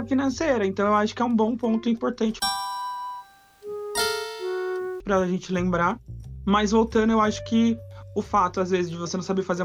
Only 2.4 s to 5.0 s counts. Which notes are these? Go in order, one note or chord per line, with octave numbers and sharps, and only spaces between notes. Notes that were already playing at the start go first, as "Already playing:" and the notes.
G5 B5 D6
G#4
A4 F5 A#5
F#4